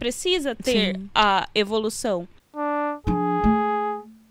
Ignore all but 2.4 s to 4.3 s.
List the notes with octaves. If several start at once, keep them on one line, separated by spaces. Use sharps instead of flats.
D4
F3 D4 G#4
A3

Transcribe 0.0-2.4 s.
precisa ter Sim. a evolução.